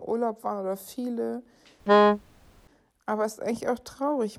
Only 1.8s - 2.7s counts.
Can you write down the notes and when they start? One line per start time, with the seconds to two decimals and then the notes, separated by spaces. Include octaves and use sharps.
1.89 G#3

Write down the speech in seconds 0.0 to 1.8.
Urlaub waren oder viele.